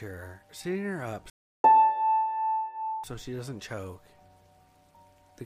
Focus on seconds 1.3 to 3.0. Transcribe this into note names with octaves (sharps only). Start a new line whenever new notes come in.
A5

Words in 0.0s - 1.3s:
her, sitting her up